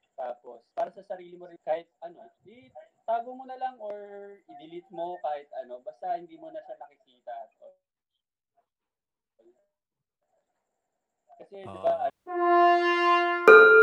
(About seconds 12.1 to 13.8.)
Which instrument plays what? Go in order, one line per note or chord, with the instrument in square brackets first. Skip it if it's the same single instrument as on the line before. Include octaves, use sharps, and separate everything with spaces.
[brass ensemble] F4
[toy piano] A4 [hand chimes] F6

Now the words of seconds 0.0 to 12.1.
Tapos, para sa sarili mo rin, kahit ano, itago mo na lang or i-delete mo kahit ano, basta hindi mo na siya nakikita. Kasi, di ba, Ah.